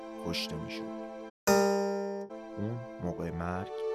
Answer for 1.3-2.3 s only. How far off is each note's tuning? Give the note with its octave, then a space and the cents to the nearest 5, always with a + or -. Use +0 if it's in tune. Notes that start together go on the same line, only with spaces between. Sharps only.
G3 +25 A#4 -10 D#6 +0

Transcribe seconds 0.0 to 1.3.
کشته می‌شد